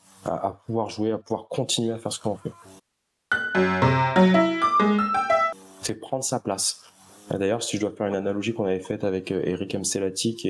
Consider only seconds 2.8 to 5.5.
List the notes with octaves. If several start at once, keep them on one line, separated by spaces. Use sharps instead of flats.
F#6
F#2
C3
F#3
E4
D6
G#3
E6
G5
E5